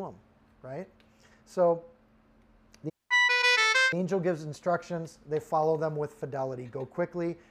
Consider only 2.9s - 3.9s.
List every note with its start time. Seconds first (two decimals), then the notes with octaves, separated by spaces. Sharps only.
3.12 B5
3.29 B4
3.43 B4
3.57 A4
3.75 C5